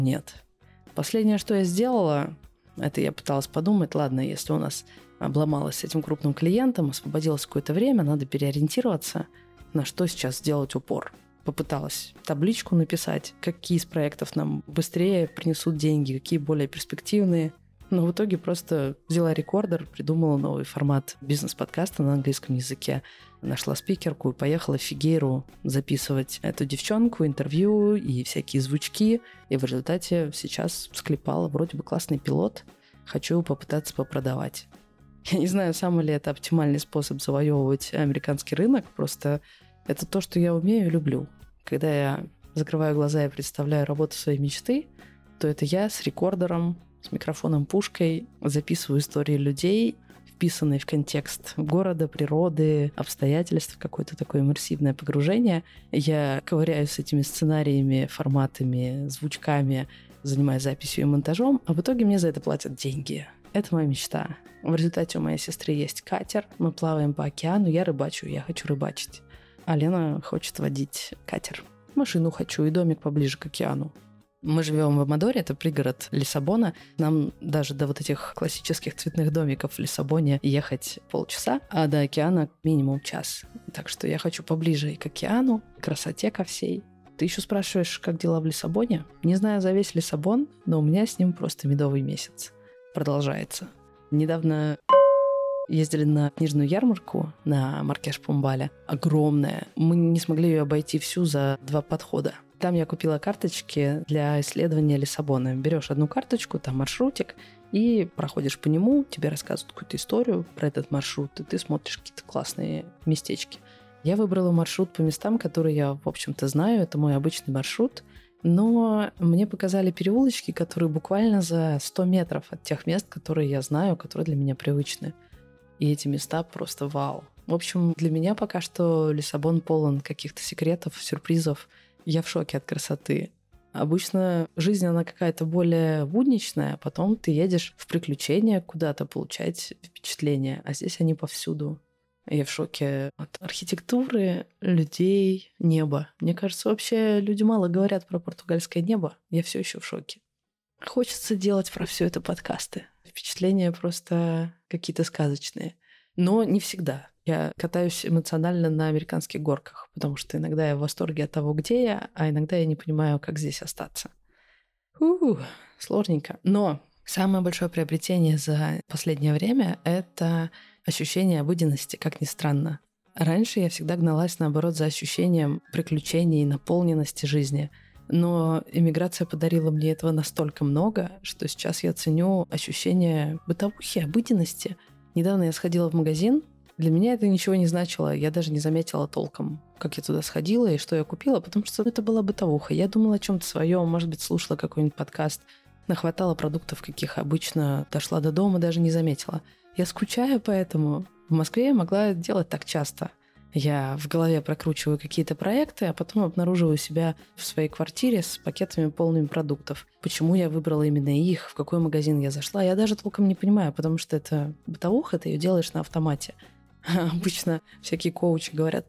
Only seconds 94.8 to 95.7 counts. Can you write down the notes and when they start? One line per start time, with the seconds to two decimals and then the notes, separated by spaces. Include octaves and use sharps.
94.89 C#5 C6